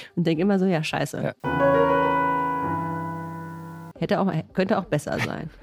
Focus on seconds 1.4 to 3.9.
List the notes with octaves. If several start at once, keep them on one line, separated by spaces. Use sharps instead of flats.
E2 C#3 E3 B4
C#5
A#4
B4
B4
G2 E3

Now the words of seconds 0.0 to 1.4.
und denke immer so, ja, scheiße, Ja.